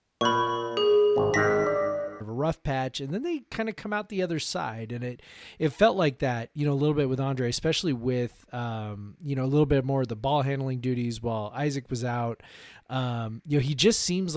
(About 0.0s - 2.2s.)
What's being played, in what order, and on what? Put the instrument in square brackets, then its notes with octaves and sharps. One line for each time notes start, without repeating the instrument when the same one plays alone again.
[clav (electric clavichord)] A#2 [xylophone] B5 C#6
[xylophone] G#4
[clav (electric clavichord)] G#1 C3
[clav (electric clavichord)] G#1 G#2 D#3 [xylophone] A#6 B6
[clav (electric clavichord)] D5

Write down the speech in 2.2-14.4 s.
of a rough patch, and then they kind of come out the other side. And it it felt like that, you know, a little bit with Andre, especially with um, you know a little bit more of the ball handling duties while Isaac was out. Um, you know, he just seems